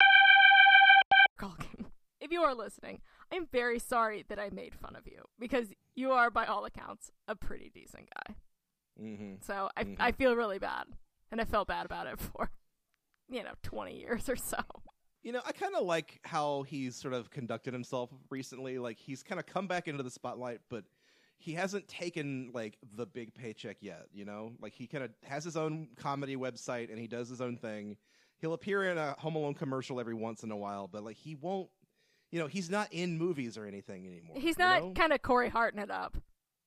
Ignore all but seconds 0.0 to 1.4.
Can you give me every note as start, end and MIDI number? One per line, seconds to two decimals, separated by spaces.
0.01 1.02 79
1.11 1.26 79